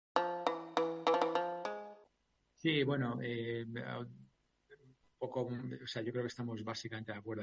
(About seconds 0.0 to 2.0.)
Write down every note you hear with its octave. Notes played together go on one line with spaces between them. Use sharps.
F3
E3
E3
E3
F3
E3
F3
G#3